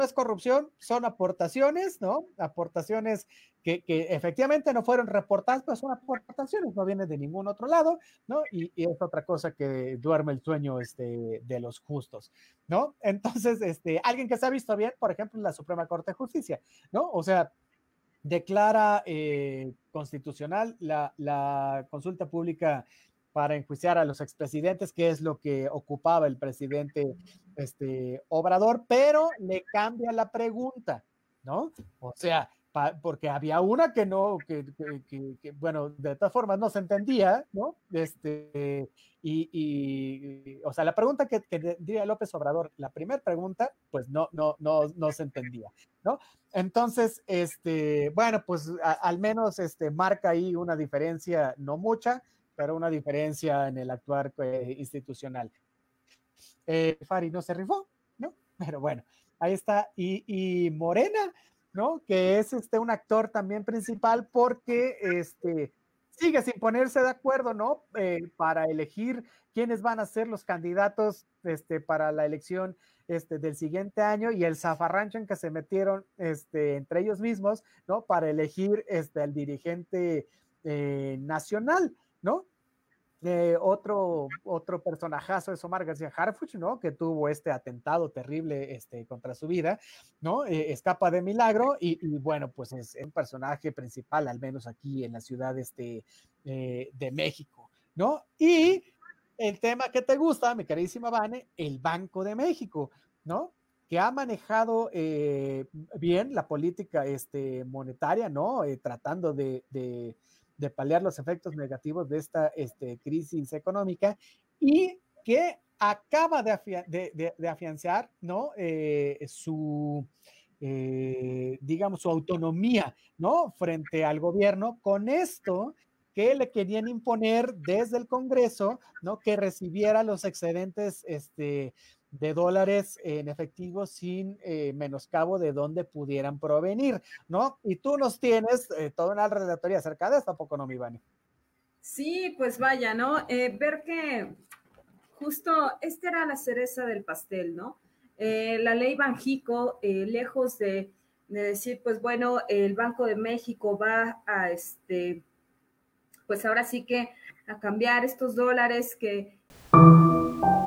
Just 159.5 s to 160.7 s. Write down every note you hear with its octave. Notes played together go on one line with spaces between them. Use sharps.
E3 D6
B3 E4
F#3 G5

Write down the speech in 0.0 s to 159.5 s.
es corrupción, son aportaciones, ¿no? Aportaciones que, efectivamente no fueron reportadas, pero son aportaciones, no vienen de ningún otro lado, ¿no? Y, es otra cosa que duerme el sueño este, de los justos, ¿no? Entonces, este, alguien que se ha visto bien, por ejemplo, la Suprema Corte de Justicia, ¿no? O sea, declara eh, constitucional la, la, consulta pública para enjuiciar a los expresidentes, que es lo que ocupaba el presidente este, Obrador, pero le cambia la pregunta, ¿no? O sea, porque había una que no, que, bueno, de todas formas no se entendía, ¿no? Este, y, o sea, la pregunta que, diría López Obrador, la primera pregunta, pues no, no, no, no se entendía, ¿no? Entonces, este, bueno, pues al menos este, marca ahí una diferencia, no mucha, pero una diferencia en el actuar eh, institucional. Eh, Fari no se rifó, ¿no? Pero bueno, ahí está. Y, Morena, ¿no? Que es este, un actor también principal porque este, sigue sin ponerse de acuerdo, ¿no? Eh, para elegir quiénes van a ser los candidatos este, para la elección este, del siguiente año y el zafarrancho en que se metieron este, entre ellos mismos, ¿no? Para elegir este, al dirigente nacional. ¿no? Eh, otro, otro personajazo es Omar García Harfuch, ¿no? Que tuvo este atentado terrible este, contra su vida, ¿no? Eh, escapa de milagro y, bueno, pues es un personaje principal, al menos aquí en la ciudad este, eh, de México, ¿no? Y el tema que te gusta, mi carísima Vane, el Banco de México, ¿no? que ha manejado bien la política este, monetaria, ¿no? tratando de paliar los efectos negativos de esta este, crisis económica y que acaba de, de, afianzar ¿no? Eh, su, eh, digamos, su autonomía ¿no? frente al gobierno con esto que le querían imponer desde el Congreso, ¿no? Que recibiera los excedentes este, de dólares en efectivo sin eh, menoscabo de dónde pudieran provenir, ¿no? Y tú nos tienes eh, toda una relatoría acerca de esto, ¿a poco no, mi Vani? Sí, pues vaya, ¿no? Eh, ver que justo esta era la cereza del pastel, ¿no? la ley Banjico, lejos de, de, decir, pues bueno, el Banco de México va a, este, pues ahora sí que a cambiar estos dólares que,